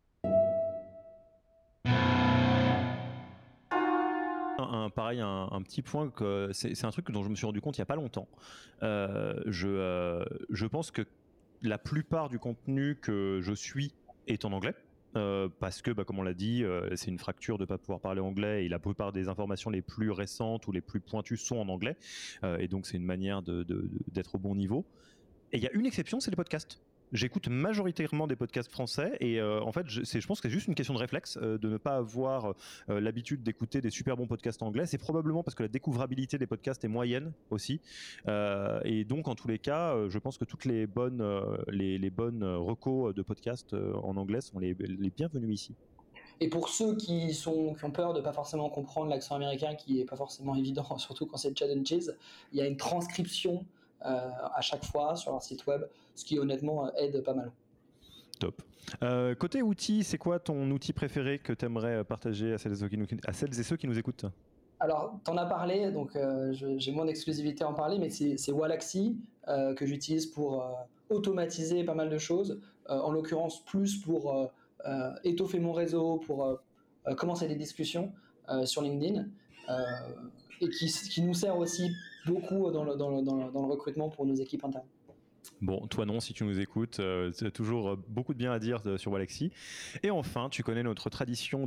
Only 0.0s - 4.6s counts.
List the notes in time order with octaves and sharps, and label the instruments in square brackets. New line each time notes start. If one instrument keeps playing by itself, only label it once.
[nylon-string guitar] E5
[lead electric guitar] F#2 B2
[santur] D#4 F4 F#4 G#5